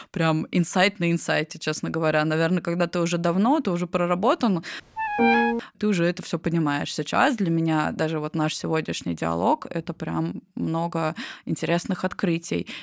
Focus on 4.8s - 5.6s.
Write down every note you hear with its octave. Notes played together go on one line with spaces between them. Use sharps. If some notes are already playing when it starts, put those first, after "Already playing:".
A5
G#5
A#3 G5
G#5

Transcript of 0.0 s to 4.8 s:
прям инсайт на инсайте, честно говоря. Наверное, когда ты уже давно, ты уже проработан,